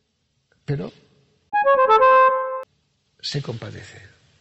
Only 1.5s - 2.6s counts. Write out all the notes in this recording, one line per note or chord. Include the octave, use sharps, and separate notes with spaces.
G#5
C#5
C5
A4
C5